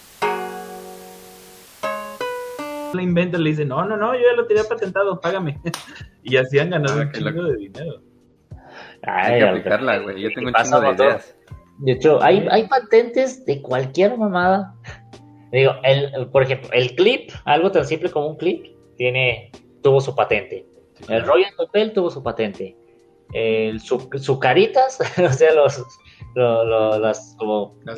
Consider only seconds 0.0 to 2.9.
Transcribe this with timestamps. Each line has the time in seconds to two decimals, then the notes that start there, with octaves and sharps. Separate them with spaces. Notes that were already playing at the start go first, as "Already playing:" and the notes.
0.22 F#3 A#3 F#4 G#4
1.83 G#3 C#5
2.21 B4
2.59 D4